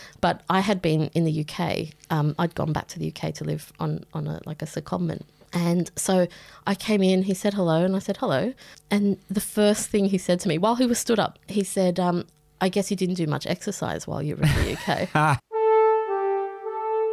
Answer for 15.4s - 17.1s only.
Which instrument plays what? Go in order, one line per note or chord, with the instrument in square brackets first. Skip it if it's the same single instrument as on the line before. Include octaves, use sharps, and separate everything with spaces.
[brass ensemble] A4
G4
A4